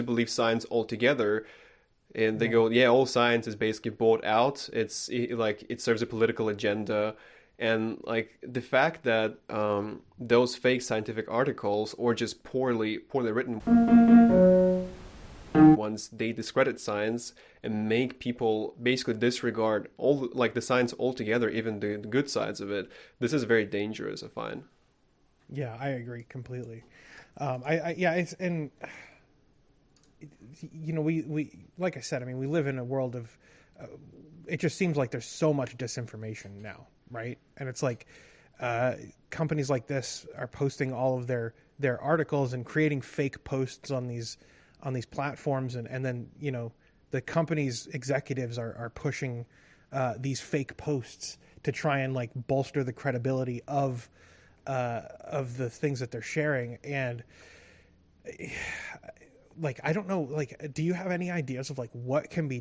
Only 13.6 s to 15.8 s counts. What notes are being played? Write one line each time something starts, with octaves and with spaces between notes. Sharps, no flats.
A#3
A#3
A#3
F#3
D#3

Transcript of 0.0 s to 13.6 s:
believe science altogether. And they go, yeah, all science is basically bought out. It's it, like it serves a political agenda and like the fact that um, those fake scientific articles or just poorly poorly written